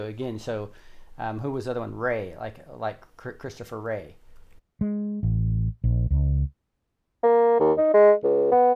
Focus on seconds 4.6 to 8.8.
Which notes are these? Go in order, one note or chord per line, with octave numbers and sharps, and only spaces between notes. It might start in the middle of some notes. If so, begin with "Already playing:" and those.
G#3
A1
A#1
C#2
A#3
D#2
D#4
G#3
C#2
B3